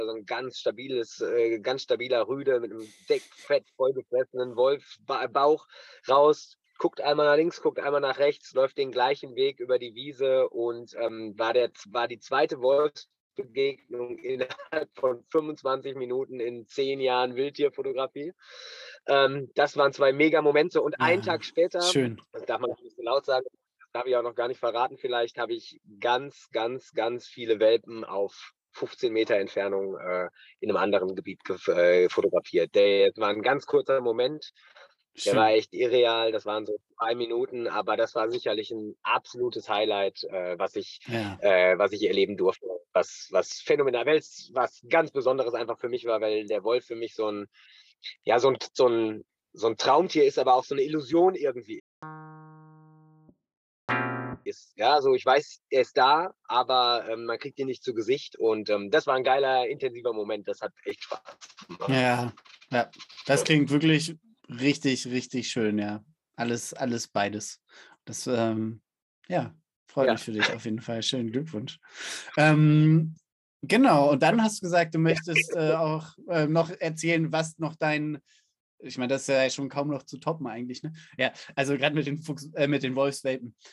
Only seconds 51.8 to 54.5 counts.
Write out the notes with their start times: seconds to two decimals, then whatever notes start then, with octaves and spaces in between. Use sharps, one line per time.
52.02 D#3
53.89 B2 A#3 C4 C#4 F4 G4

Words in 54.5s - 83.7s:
ist. Ja, so ich weiß, er ist da, aber ähm, man kriegt ihn nicht zu Gesicht und ähm, das war ein geiler, intensiver Moment. Das hat echt Spaß gemacht. Ja, ja, das klingt wirklich richtig, richtig schön, ja. Alles, alles beides. Das, ähm, ja, freut ja. mich für dich auf jeden Fall. Schönen Glückwunsch. Ähm, genau, und dann hast du gesagt, du möchtest äh, auch äh, noch erzählen, was noch dein ich meine, das ist ja schon kaum noch zu toppen eigentlich, ne? Ja, also gerade mit den Fuchs, äh, mit den Wolfswelpen.